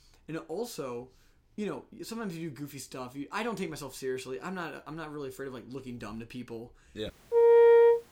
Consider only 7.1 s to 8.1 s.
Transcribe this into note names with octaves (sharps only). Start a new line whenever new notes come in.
A#4